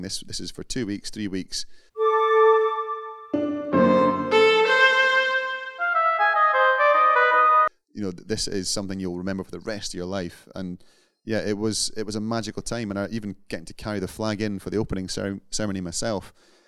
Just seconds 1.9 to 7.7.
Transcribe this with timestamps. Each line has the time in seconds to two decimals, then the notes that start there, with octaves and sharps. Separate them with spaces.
1.98 A4 D6
3.34 D4
3.73 F#2 D3 A#3 C5
4.31 A4
4.67 C5
5.80 F5
5.95 E5
6.19 G#5
6.35 D#5
6.54 C5
6.79 D5
6.94 D#5
7.15 B4
7.32 D#5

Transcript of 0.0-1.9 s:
This this is for two weeks, three weeks.